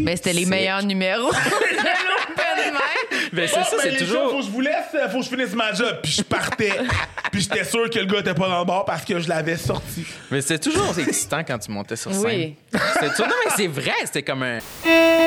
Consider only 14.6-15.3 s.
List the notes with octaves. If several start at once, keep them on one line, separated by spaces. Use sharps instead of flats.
E4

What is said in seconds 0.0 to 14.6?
Mais c'était les meilleurs numéros de l'open mic. Ben, c'est ça, ben, c'est toujours. faut que je vous laisse, euh, faut que je finisse ma job. Puis je partais. puis j'étais sûr que le gars était pas dans le bar parce que je l'avais sorti. Mais c'était toujours excitant quand tu montais sur scène. Oui. Toujours- Non, mais c'est vrai, c'était comme un.